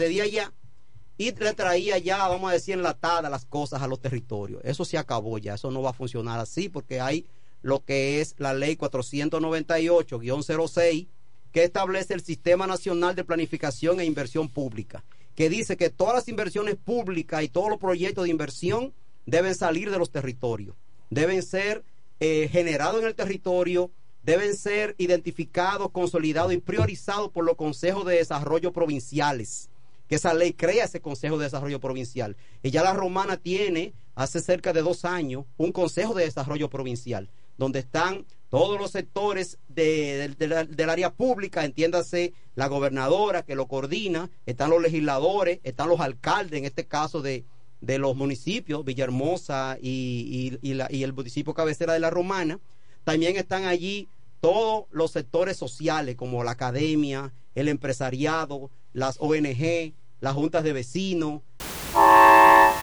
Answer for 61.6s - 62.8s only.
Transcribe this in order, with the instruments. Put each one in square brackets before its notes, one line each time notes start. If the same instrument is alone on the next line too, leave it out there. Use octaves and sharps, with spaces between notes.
[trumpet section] E4 G4 C#5 A5 A#5 C6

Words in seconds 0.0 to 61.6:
desde allá y le traía ya, vamos a decir, enlatadas las cosas a los territorios. Eso se acabó ya, eso no va a funcionar así porque hay lo que es la ley 498-06 que establece el Sistema Nacional de Planificación e Inversión Pública, que dice que todas las inversiones públicas y todos los proyectos de inversión deben salir de los territorios, deben ser eh, generados en el territorio, deben ser identificados, consolidados y priorizados por los consejos de desarrollo provinciales que esa ley crea ese Consejo de Desarrollo Provincial. Y ya la Romana tiene, hace cerca de dos años, un Consejo de Desarrollo Provincial, donde están todos los sectores de- la- del área pública, entiéndase la gobernadora que lo coordina, están los legisladores, están los alcaldes, en este caso de, de los municipios, Villahermosa y, y- y la- y el municipio cabecera de la Romana. También están allí todos los sectores sociales como la academia, el empresariado, las ONG, las juntas de vecinos,